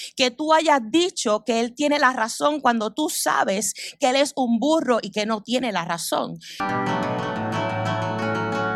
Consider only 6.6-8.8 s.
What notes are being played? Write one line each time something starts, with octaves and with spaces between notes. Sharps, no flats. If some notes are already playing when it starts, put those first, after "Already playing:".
Already playing: G3 B3 D4 G4
B2
F#3 A3
B2
F#3 A3
A2
F#3 A3 E4
A2
F#3 A3 E4
F#3
C#4 F#4
F#3
C#4 F#4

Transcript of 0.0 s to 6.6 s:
que tú hayas dicho que él tiene la razón cuando tú sabes que él es un burro y que no tiene la razón?